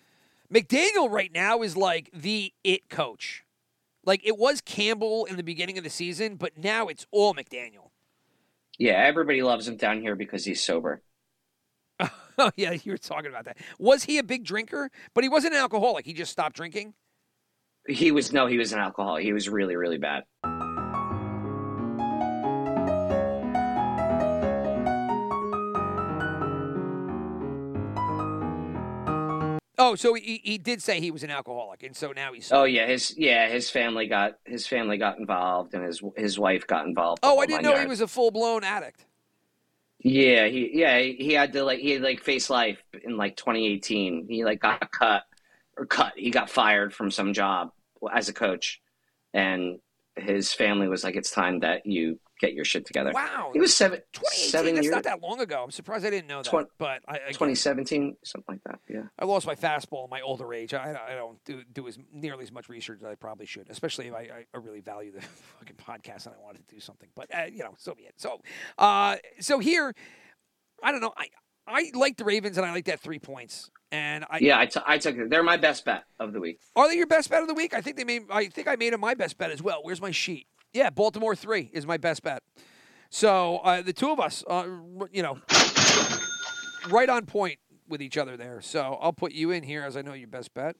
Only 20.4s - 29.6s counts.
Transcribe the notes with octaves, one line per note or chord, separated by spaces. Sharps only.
E2 E6
D#6
E1 E6
C#6
G#1
C#3
A#2
G#5
D#4
F#5
C#3 G#5
E5
F#2
D#5
C#2 C#5
B3
F#5
E1 G#5
E5
E2
D#5
C#2 C#5
D#5
B2
F#5
G#3 A#5
C#6
G#3
D#6
F#1 D#6
E6
D#3
F#6
C#3 E6
F#3
D#2
C#3
G#1
B5
D#3
D#6
E2
E1
D#3 D#6
C#6
D#3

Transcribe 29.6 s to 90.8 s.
Oh, so he, he did say he was an alcoholic, and so now he's. Oh yeah, his yeah, his family got his family got involved, and his his wife got involved. Oh, I didn't know he was a full blown addict. Yeah, he yeah he had to like he had like face life in like 2018. He like got cut or cut. He got fired from some job as a coach, and his family was like, "It's time that you get your shit together." Wow, He was seven 2018. seven that's years. not that long ago. I'm surprised I didn't know that. Twen- but I, again, 2017, something like that. Yeah. I lost my fastball in my older age. I, I don't do, do as nearly as much research as I probably should, especially if I, I, really value the fucking podcast and I wanted to do something. But uh, you know, so be it. So, uh, so here, I don't know. I I like the Ravens and I like that three points. And I Yeah, I, t- I took it. They're my best bet of the week. are they your best bet of the week? I think they made. I think I made it my best bet as well. Where's my sheet? Yeah, Baltimore three is my best bet. So uh, the two of us, uh, you know, right on point with each other there. So I'll put you in here as I know your best bet.